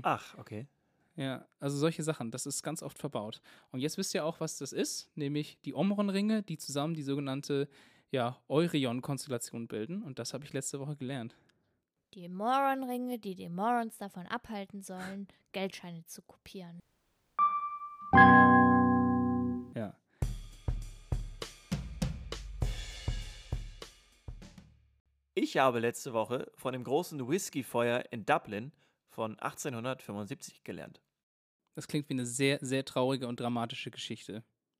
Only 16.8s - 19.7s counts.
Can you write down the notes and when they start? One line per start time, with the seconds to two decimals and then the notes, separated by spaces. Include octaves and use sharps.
17.39 D6
18.13 F#2 B2 G5 C6 G#6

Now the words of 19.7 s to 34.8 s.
Ja. Ich habe letzte Woche von dem großen Whiskyfeuer in Dublin von 1875 gelernt. Das klingt wie eine sehr, sehr traurige und dramatische Geschichte.